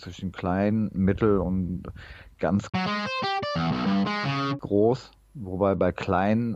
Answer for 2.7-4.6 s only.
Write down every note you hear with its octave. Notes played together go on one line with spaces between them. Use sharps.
F#3
G#3
C5
G4
D5
E2
B1
G2
G#3
C#3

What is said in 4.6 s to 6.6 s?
groß. Wobei bei klein